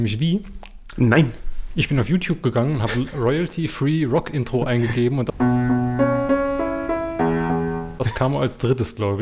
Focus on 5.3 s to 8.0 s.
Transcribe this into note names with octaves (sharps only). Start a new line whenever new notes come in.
B2
B2
C#4
C#4
E4
E4
E2
E2